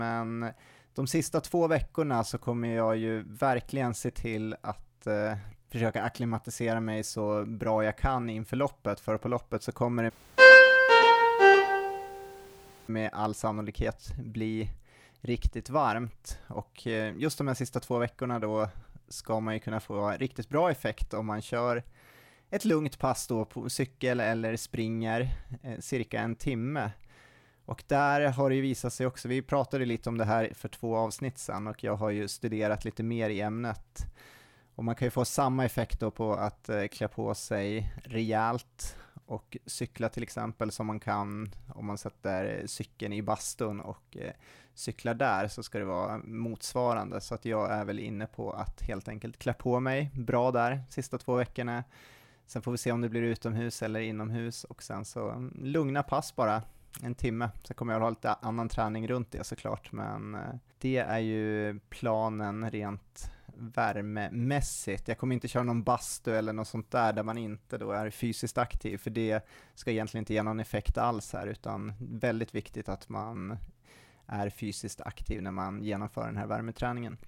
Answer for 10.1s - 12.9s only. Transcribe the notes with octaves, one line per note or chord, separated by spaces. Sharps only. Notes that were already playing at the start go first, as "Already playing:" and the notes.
C5
A#4
G4